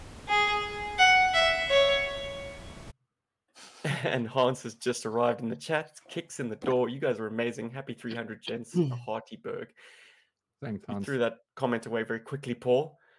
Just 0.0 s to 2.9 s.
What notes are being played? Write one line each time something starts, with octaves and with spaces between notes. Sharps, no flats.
G#4
F#5
E5
C#5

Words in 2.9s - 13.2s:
and Hans has just arrived in the chat, kicks in the door. You guys are amazing. Happy 300 gents, a hearty hmm. Berg. Thanks, You Hans. threw that comment away very quickly, Paul.